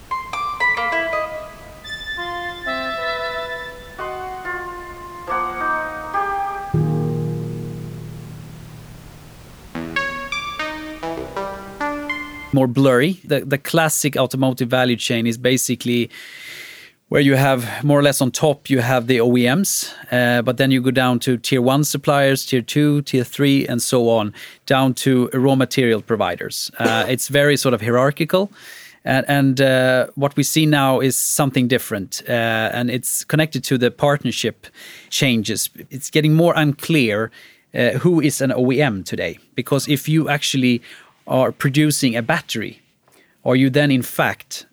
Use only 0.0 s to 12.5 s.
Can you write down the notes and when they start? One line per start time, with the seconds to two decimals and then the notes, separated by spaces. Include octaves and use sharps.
0.11 C6
0.33 D6
0.60 B5
0.77 A#3
0.92 E4
1.13 D#5
1.84 A6
2.17 F4 C6
2.66 C4 E5
2.98 B4
3.98 F#4 D#5 F#5 C6
4.45 F4
5.27 F3 A#3 F#5
5.60 D#4
6.14 G4 G#4
6.74 A#2 D#3 F#3 F4 G#4
9.75 E2
9.96 C#5
10.32 D6
10.59 D#4
11.03 E3
11.17 C2
11.36 G3
11.80 D4
12.09 C6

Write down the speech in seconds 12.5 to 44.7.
more blurry. The, the classic automotive value chain is basically where you have more or less on top you have the OEMs, uh, but then you go down to tier one suppliers, tier two, tier three, and so on, down to raw material providers. Uh, it's very sort of hierarchical. And, and uh, what we see now is something different, uh, and it's connected to the partnership changes. It's getting more unclear uh, who is an OEM today, because if you actually are producing a battery, are you then in fact